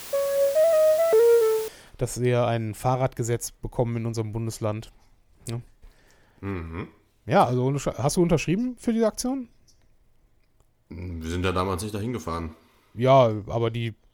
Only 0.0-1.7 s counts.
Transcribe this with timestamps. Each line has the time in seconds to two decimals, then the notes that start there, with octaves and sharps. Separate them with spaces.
0.13 C#5
0.55 D#5
0.64 E5
0.73 D#5
0.98 E5
1.13 A4
1.19 A#4
1.41 A4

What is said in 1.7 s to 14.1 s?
dass wir ein Fahrradgesetz bekommen in unserem Bundesland. Mhm. Ja, also hast du unterschrieben für diese Aktion? Wir sind ja damals nicht dahin gefahren. Ja, aber die